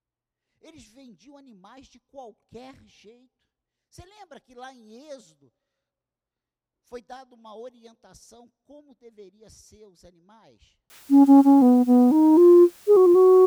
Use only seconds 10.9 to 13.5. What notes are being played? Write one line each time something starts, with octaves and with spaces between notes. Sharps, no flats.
C#4
C#4
C#4
B3
B3
D#4
F4
G#4
F#4
F4
F#4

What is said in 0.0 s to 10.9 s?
Eles vendiam animais de qualquer jeito. Você lembra que lá em Êxodo foi dada uma orientação como deveria ser os animais?